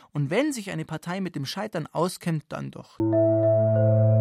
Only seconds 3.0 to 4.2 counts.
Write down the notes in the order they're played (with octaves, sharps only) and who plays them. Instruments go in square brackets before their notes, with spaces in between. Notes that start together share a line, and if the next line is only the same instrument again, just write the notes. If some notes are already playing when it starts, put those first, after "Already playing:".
Already playing: [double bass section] A2 [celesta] E4
[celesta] E5
E5
C5